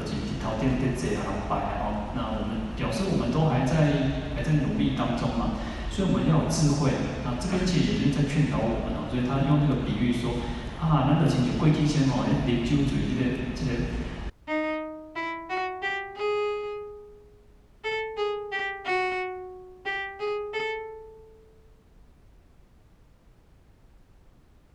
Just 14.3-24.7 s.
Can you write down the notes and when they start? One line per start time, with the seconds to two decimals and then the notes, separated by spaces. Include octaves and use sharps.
14.48 D#4
15.15 E4
15.50 F#4
15.82 G4
16.17 G#4
17.84 A4
18.17 G#4
18.52 G4
18.85 F#4
19.85 G4
20.20 G#4
20.53 A4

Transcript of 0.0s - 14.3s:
条件得这样摆哦，那我们表示我们都还在还在努力当中嘛，所以我们要有智慧。那这个其实也是在劝导我们哦，所以他用这个比喻说啊，那个亲像过去生哦，啉酒醉这个这个